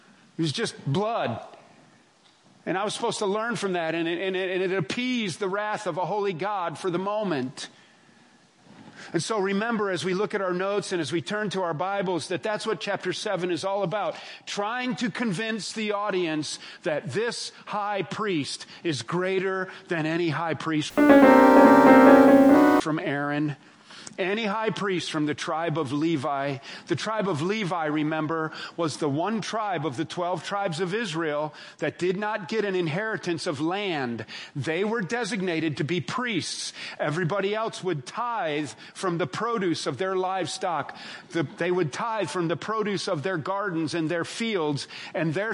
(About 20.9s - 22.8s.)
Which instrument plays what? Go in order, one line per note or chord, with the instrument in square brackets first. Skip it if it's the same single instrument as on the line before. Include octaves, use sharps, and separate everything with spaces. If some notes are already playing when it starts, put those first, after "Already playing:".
[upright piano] D4
C#4
[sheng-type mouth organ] A#3 D4 G4 A#4 [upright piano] C4
[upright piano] C#4
C4
C4
C#4
C#4
[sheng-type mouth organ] C4 D#4 F#4 B4 [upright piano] D4